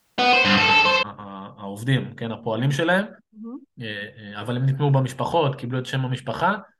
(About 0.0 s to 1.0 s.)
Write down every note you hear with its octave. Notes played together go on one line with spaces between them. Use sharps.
B3
C5
G2
A4
A4
C5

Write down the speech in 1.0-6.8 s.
העובדים, כן, הפועלים שלהם, mm-hmm. אבל הם ניתנו במשפחות, קיבלו את שם המשפחה,